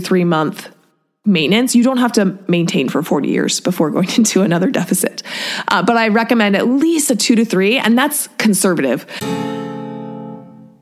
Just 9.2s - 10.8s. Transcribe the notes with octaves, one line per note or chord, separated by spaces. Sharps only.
C#3 F3 A3 C4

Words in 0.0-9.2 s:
three month maintenance. You don't have to maintain for 40 years before going into another deficit. Uh, but I recommend at least a two to three, and that's conservative.